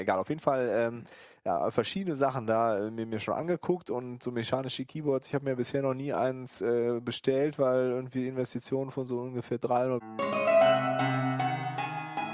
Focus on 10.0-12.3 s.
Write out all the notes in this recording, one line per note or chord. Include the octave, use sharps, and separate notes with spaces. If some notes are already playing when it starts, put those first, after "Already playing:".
Already playing: A2
G#3 C#5
D#5
E5
C3 F#5
C3 F#5
D#3 F#5
D#3 G#5
A2 G#5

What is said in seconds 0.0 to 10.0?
egal. Auf jeden Fall ähm, ja, verschiedene Sachen da äh, mir, mir schon angeguckt und so mechanische Keyboards. Ich habe mir bisher noch nie eins äh, bestellt, weil irgendwie Investitionen von so ungefähr 300